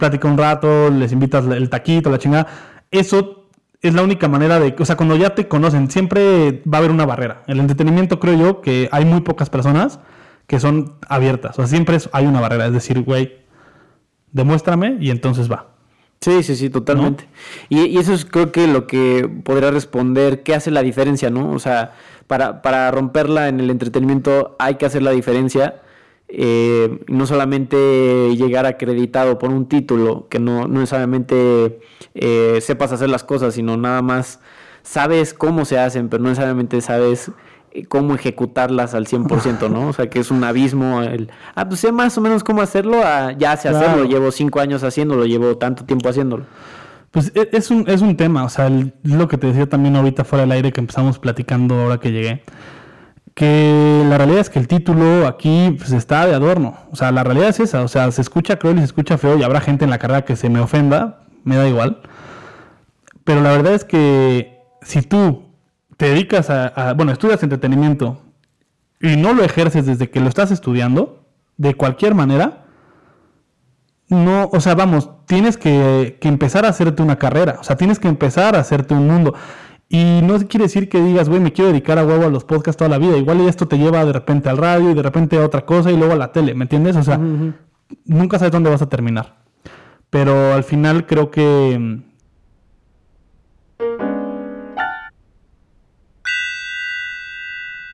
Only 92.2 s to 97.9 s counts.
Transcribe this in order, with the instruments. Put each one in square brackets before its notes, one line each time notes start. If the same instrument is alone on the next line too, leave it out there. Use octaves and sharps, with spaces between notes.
[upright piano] A#3 A#4
G#3 B3 C#4 D4
F#5 G5 A5 F6 F#6 A6
[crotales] F#6 G6 B6 E7 F7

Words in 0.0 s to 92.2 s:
plática un rato, les invitas el taquito, la chingada, eso es la única manera de, o sea, cuando ya te conocen, siempre va a haber una barrera. El entretenimiento creo yo que hay muy pocas personas que son abiertas, o sea, siempre es- hay una barrera, es decir, güey, demuéstrame y entonces va. Sí, sí, sí, totalmente. Y, y eso es creo que lo que podría responder, ¿qué hace la diferencia, no? O sea, para, para romperla en el entretenimiento hay que hacer la diferencia. Eh, no solamente llegar acreditado por un título, que no, no necesariamente eh, sepas hacer las cosas, sino nada más sabes cómo se hacen, pero no necesariamente sabes eh, cómo ejecutarlas al 100%, ¿no? O sea, que es un abismo. El, ah, pues sé más o menos cómo hacerlo, ah, ya sé Claro. hacerlo, llevo cinco años haciéndolo, llevo tanto tiempo haciéndolo. Pues e- es un, es un tema, o sea, el- lo que te decía también ahorita fuera del aire que empezamos platicando ahora que llegué, que la realidad es que el título aquí pues, está de adorno, o sea, la realidad es esa, o sea, se escucha cruel y se escucha feo y habrá gente en la carrera que se me ofenda, me da igual, pero la verdad es que si tú te dedicas a, a- bueno, estudias entretenimiento y no lo ejerces desde que lo estás estudiando, de cualquier manera, no, o sea, vamos, tienes que, que empezar a hacerte una carrera, o sea, tienes que empezar a hacerte un mundo. Y no quiere decir que digas, güey, me quiero dedicar a huevo a los podcasts toda la vida. Igual esto te lleva de repente al radio y de repente a otra cosa y luego a la tele, ¿me entiendes? O sea, nunca sabes dónde vas a terminar. Pero al final creo que,